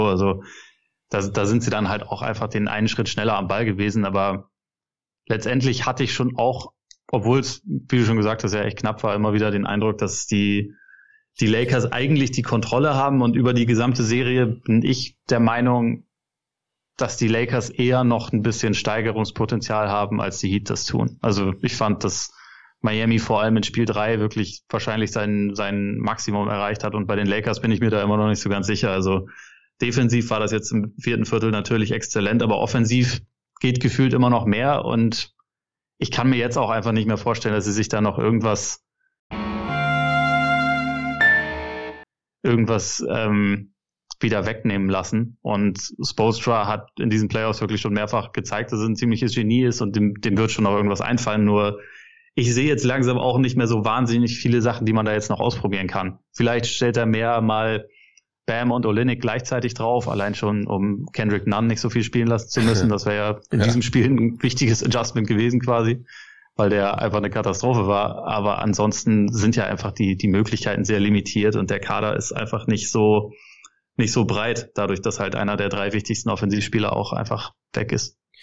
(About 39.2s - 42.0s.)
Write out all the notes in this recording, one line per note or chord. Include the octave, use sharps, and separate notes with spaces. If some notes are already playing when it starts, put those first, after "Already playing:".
D#1 A2 F#3 G#3 A3
D2 D3 C4 F5
D#4 A4 A6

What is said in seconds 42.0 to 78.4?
irgendwas ähm, wieder wegnehmen lassen. Und Spolstra hat in diesen Playoffs wirklich schon mehrfach gezeigt, dass er ein ziemliches Genie ist und dem, dem wird schon noch irgendwas einfallen. Nur ich sehe jetzt langsam auch nicht mehr so wahnsinnig viele Sachen, die man da jetzt noch ausprobieren kann. Vielleicht stellt er mehr mal Bam und Olinik gleichzeitig drauf, allein schon, um Kendrick Nunn nicht so viel spielen lassen zu müssen. Das wäre ja in ja. diesem Spiel ein wichtiges Adjustment gewesen quasi, weil der einfach eine Katastrophe war. Aber ansonsten sind ja einfach die, die Möglichkeiten sehr limitiert und der Kader ist einfach nicht so, nicht so breit, dadurch, dass halt einer der drei wichtigsten Offensivspieler auch einfach weg ist.